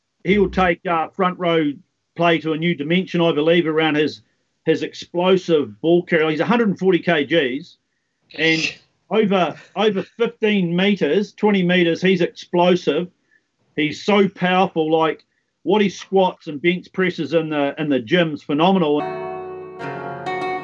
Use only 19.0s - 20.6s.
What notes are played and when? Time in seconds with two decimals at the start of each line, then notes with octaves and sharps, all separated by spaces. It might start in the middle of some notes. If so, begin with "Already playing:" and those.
Already playing: F#2 D#3 A3 F#4
19.79 F#2 C#3 F3 A#3
20.26 F#4
20.41 F#4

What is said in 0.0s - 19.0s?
he will take uh, front row play to a new dimension, I believe, around his his explosive ball carrier. He's 140 kgs, and over over 15 meters, 20 meters, he's explosive. He's so powerful. Like what he squats and bench presses in the in the gym's phenomenal.